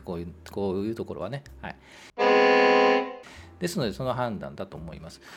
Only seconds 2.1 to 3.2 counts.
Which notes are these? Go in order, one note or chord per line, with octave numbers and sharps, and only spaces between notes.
G#3 B3 C4